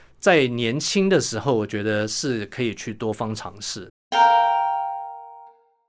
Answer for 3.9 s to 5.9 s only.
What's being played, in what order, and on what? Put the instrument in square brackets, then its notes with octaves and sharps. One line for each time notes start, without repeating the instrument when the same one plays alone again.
[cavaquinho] A#4 F5 G5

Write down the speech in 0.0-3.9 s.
在年轻的时候，我觉得是可以去多方尝试。